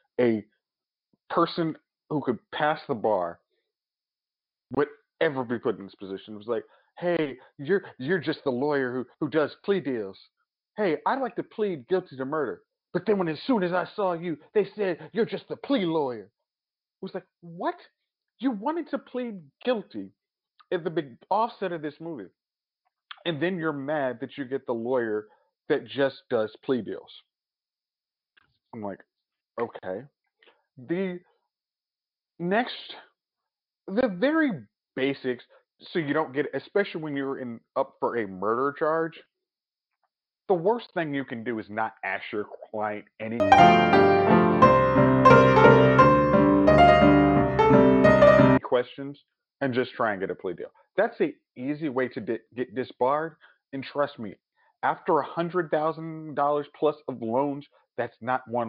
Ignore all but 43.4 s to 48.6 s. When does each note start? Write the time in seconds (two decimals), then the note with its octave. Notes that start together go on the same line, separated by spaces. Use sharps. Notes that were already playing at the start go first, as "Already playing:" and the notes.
Already playing: G2 D#5
43.52 G5
43.58 F3 A3 F5
43.93 G2 G4
44.27 F3 A3
44.62 C2 C5
44.95 C3 G3
45.25 C5
45.30 C2 A#4
45.56 A4
45.64 C3 G3 A#4
45.98 D2 C5
46.33 D3 G3
46.67 D2 D#5
46.78 F5
46.88 D#5
47.01 D3 G3
47.36 C2
47.59 A4
47.70 C3 G3
48.04 C2 D#5
48.22 D5
48.27 D#5
48.39 C3 G3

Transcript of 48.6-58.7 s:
questions and just try and get a plea deal that's the easy way to di- get disbarred and trust me after a hundred thousand dollars plus of loans that's not one